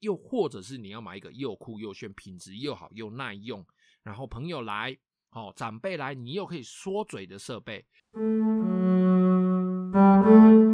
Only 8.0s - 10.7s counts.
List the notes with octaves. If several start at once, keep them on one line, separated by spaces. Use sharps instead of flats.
A3
F#3
G3
A3